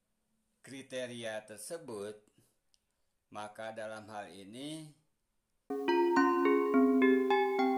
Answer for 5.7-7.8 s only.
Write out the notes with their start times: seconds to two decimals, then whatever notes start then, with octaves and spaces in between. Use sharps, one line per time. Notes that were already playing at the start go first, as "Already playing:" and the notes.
Already playing: C#4 G#4
5.88 F4 A#5
6.16 C#4 C6
6.45 G#4
6.74 C4
7.02 G4
7.30 G4 G#5
7.59 C4 G5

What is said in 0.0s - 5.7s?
kriteria tersebut, maka dalam hal ini